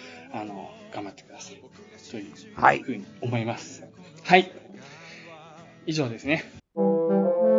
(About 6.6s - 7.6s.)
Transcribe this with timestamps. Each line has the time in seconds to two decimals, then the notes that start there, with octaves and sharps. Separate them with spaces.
6.77 E3 G3
7.08 G3
7.24 F3
7.39 A3